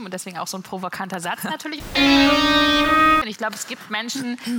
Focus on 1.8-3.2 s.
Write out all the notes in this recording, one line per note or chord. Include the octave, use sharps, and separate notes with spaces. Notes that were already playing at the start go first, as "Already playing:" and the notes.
C#4 F4
E4
D#4
D4
D#4